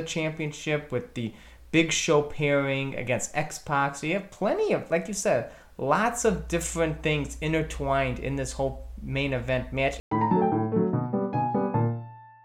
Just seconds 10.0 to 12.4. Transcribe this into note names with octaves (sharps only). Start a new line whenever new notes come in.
A2 B5
A#5
F#3 A3 A5
G5
A2
F#3 A3
B2
G3 B3
B2 G#5
G3 B3
A#2 A5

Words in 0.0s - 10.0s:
championship with the Big Show pairing against X. So you have plenty of, like you said, lots of different things intertwined in this whole main event match.